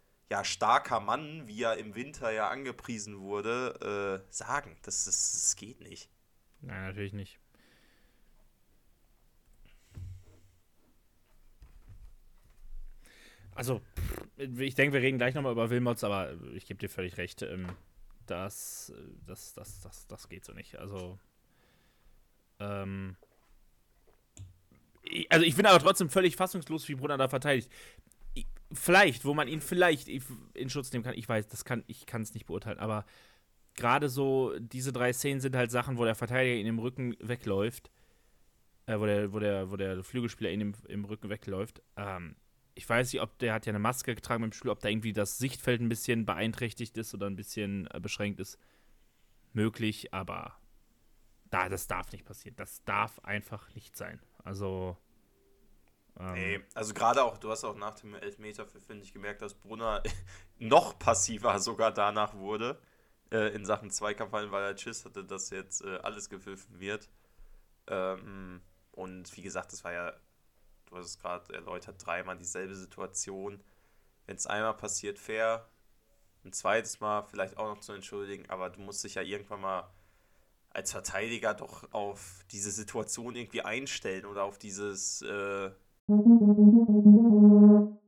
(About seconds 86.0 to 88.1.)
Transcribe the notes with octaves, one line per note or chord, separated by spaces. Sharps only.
G#3
A#3
G#3
G#3
A#3
G#3
G#3
A#3
G#3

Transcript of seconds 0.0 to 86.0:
ja, starker Mann, wie er im Winter ja angepriesen wurde, äh, sagen. Das, das, das geht nicht. Nein, natürlich nicht. Also, ich denke, wir reden gleich nochmal über Wilmots, aber ich gebe dir völlig recht. Ähm, das, das, das, das, das geht so nicht. Also, ähm, also ich bin aber trotzdem völlig fassungslos, wie Brunner da verteidigt vielleicht, wo man ihn vielleicht in Schutz nehmen kann. Ich weiß, das kann, ich kann es nicht beurteilen, aber gerade so diese drei Szenen sind halt Sachen, wo der Verteidiger ihn im Rücken wegläuft, äh, wo, der, wo, der, wo der Flügelspieler ihn im, im Rücken wegläuft. Ähm, ich weiß nicht, ob der hat ja eine Maske getragen beim Spiel, ob da irgendwie das Sichtfeld ein bisschen beeinträchtigt ist oder ein bisschen äh, beschränkt ist. Möglich, aber da, das darf nicht passieren. Das darf einfach nicht sein. Also. Ähm, nee, also gerade auch, du hast auch nach dem Elfmeter, finde ich, gemerkt, dass Brunner noch passiver sogar danach wurde äh, in Sachen Zweikampfhallen, weil er Schiss hatte, dass jetzt äh, alles gepfiffen wird. Ähm, und wie gesagt, das war ja, du hast es gerade erläutert, dreimal dieselbe Situation. Wenn es einmal passiert, fair. Ein zweites Mal vielleicht auch noch zu entschuldigen, aber du musst dich ja irgendwann mal als Verteidiger doch auf diese Situation irgendwie einstellen oder auf dieses, äh,